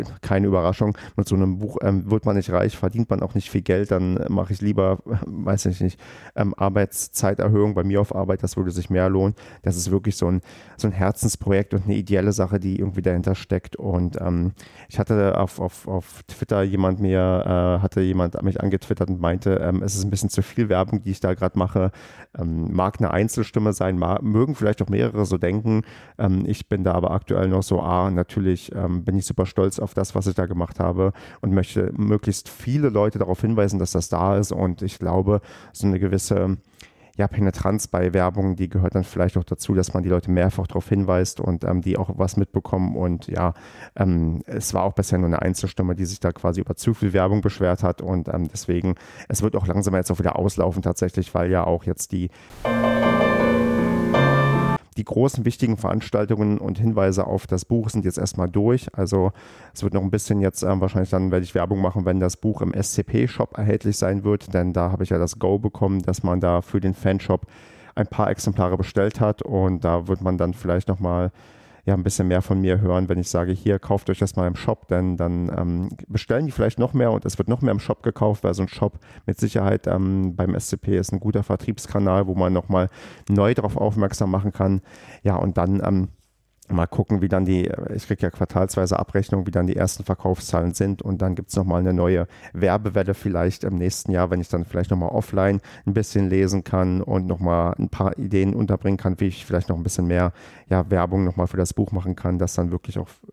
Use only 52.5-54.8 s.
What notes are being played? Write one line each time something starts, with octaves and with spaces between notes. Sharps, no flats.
A#2 C5 D5
C5 D5
C#5
F3 G#3 C5 D5
C5 D5
A#2 B4 C#5
F3 G#3
C#3 C5 D5
F3 A3